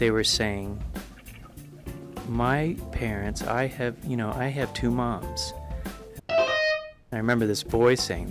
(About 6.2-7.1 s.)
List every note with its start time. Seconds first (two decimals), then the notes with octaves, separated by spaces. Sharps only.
6.30 E5
6.39 C5
6.48 D#5